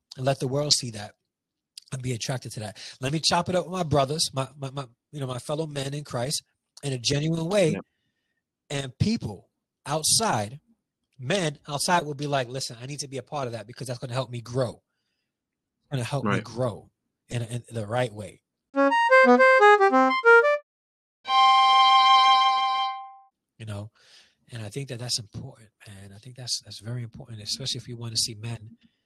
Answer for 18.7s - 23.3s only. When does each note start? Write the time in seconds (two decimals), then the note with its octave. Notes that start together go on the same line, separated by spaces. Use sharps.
18.76 C#4
18.91 A#5
19.11 C5
19.26 B3
19.39 C5
19.61 G#4
19.80 G4
19.92 C4
20.09 C6
20.25 A#4
20.43 D5
21.28 G5 C6